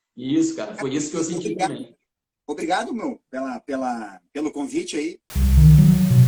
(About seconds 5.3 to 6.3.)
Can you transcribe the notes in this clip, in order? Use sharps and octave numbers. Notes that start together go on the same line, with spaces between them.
C2
D#3
F#3
B2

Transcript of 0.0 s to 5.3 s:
Isso, cara, foi isso que eu senti Obrigado. também. Obrigado, meu, pela, pela, pelo convite aí.